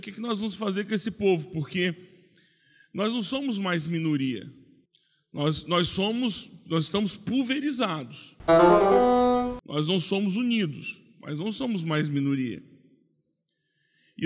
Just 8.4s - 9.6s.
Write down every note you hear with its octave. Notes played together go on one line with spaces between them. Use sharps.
E3
F3
G#3
G3
B3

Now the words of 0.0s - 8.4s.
que nós vamos fazer com esse povo, porque nós não somos mais minoria. Nós, nós somos, nós estamos pulverizados.